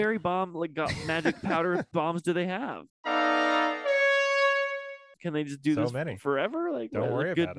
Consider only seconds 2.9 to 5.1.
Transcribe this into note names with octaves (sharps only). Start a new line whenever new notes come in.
B3 D#4 A4 D5 F5 A#5
C#5